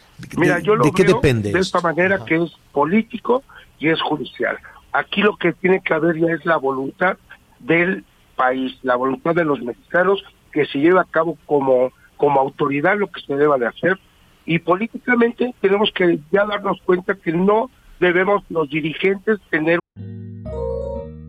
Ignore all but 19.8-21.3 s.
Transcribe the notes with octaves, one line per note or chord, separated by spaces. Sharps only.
G#2 F#3 A#3
C#2 C3 F#3 A#3 D#5
A#4
C5
C#5
A#4
D#2 D#3 A#3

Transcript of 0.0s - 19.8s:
Mira, yo lo ¿De qué veo depende? de esta esto? manera Ajá. que es político y es judicial. Aquí lo que tiene que haber ya es la voluntad del país, la voluntad de los mexicanos que se lleve a cabo como, como autoridad lo que se deba de hacer. Y políticamente tenemos que ya darnos cuenta que no debemos los dirigentes tener